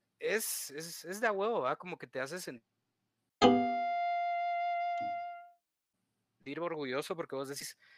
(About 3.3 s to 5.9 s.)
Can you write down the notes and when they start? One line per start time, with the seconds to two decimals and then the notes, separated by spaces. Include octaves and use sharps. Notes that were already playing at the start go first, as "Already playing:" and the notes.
3.42 B3 G4 G#4 F5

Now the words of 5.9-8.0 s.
orgulloso porque vos decís,